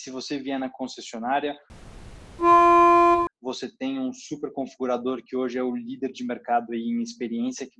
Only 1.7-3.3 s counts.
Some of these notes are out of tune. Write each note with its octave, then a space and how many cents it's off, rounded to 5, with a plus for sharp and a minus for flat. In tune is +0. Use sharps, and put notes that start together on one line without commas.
F4 -25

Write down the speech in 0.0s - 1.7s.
se você vier na concessionária,